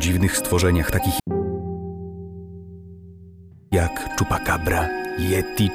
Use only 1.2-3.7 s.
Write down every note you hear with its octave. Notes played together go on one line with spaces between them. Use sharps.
F2 G#2 F3 G4